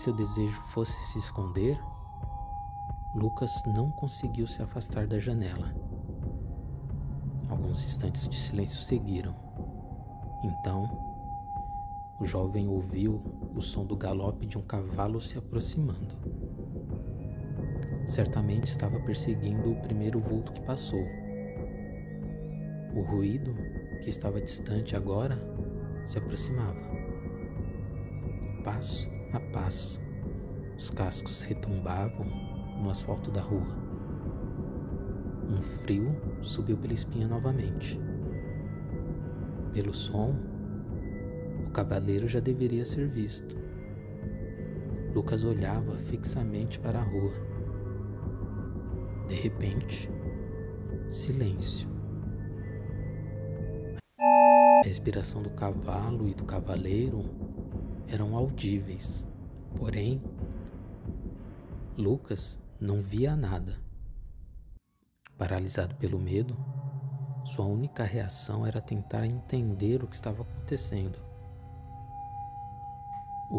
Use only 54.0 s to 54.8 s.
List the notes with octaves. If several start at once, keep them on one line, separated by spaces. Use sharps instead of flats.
B3 D5 G#5 A5